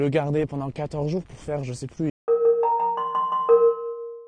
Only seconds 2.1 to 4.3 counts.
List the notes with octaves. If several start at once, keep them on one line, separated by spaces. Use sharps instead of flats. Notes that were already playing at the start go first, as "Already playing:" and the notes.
A#4
A#4
A#5
A#5
C6
C6
C6
A#4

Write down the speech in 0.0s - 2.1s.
le garder pendant 14 jours pour faire, je sais plus,